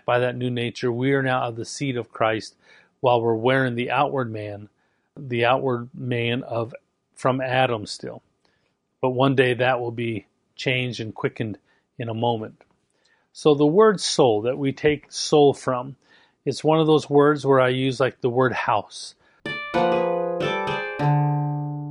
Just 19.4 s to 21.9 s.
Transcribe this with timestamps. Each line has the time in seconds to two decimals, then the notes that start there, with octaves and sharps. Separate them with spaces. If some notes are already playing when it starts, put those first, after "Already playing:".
19.46 D5
19.74 F3 A#3 B4 F#5
19.92 G#4 B4
20.40 G3 A4 D6
20.67 G#4 C5 D5
20.99 D3